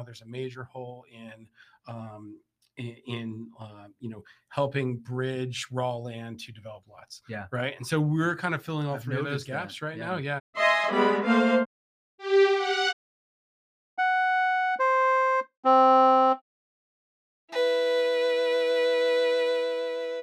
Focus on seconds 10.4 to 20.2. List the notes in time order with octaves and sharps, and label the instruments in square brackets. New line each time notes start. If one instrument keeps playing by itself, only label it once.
[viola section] D#5 E5 G#5 C6
G3 G#3 B3 B5
A3 A#3 C5 F5
[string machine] G4
F#5
[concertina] F#5
C5
C4
[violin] E4 B4